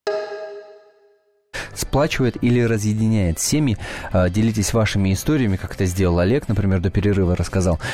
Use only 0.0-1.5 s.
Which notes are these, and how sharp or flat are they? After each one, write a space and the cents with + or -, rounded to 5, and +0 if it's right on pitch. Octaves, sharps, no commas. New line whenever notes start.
G#4 -30 D#5 +25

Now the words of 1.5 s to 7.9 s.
сплачивает или разъединяет семьи? А, Делитесь вашими историями, как это сделал Олег, например, до перерыва рассказал.